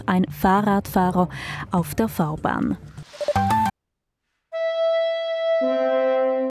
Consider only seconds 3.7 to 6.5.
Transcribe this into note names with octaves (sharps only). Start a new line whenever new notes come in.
E5
C4